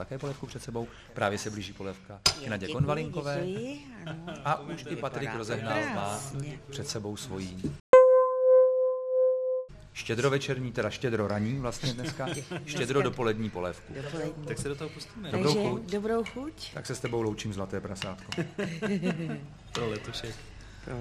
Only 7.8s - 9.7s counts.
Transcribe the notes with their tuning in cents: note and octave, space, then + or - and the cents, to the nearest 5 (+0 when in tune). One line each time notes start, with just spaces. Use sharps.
C5 -30